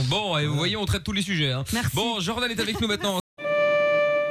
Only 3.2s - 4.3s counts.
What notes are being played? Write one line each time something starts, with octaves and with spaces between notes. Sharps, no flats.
D5